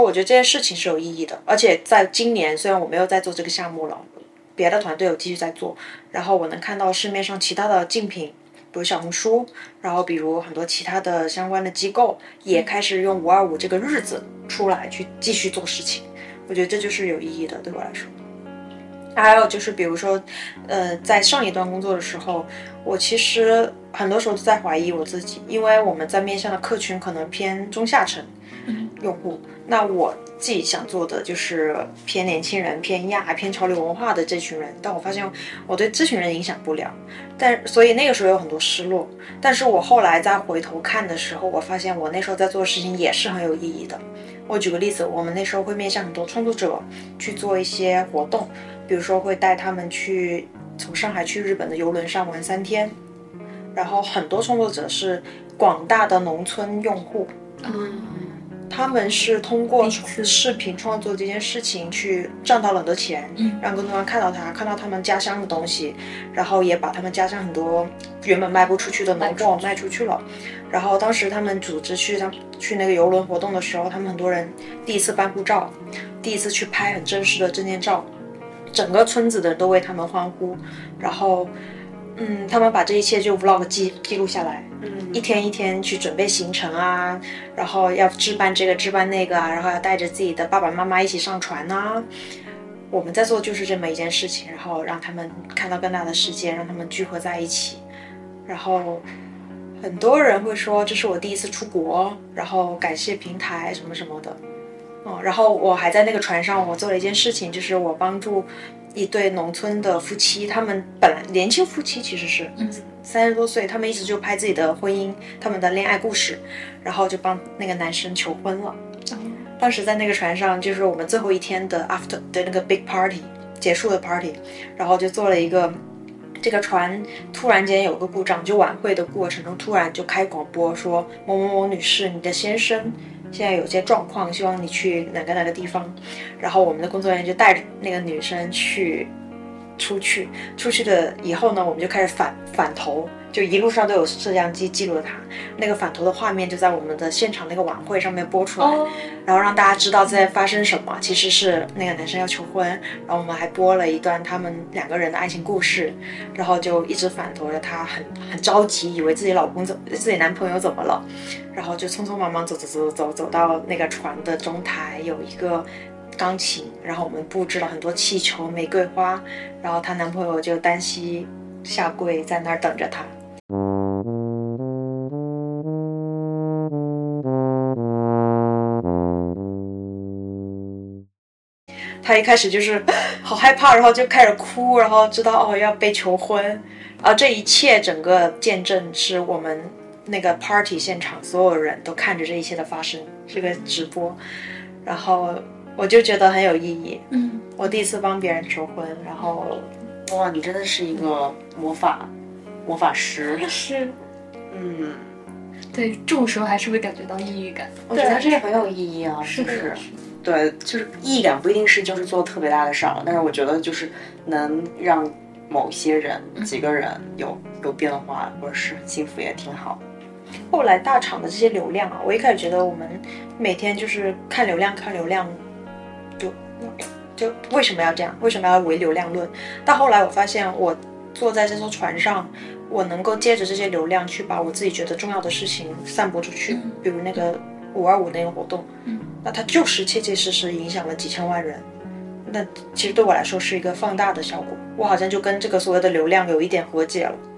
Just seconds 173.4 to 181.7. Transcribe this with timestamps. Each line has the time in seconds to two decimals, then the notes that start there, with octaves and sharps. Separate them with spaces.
173.51 G2
174.04 A#2
174.58 C3
175.11 D3
175.64 D#3
176.70 D3
177.24 C3
177.76 A#2
178.83 F2
179.36 G2